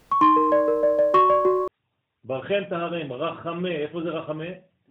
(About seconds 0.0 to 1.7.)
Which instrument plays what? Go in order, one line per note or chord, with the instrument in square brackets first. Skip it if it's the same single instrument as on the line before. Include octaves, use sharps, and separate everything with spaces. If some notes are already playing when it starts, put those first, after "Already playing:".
[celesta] C#6
D#4 C6
A#4
D5
A#4
D5
D5
F#4 C#6
D5
F#4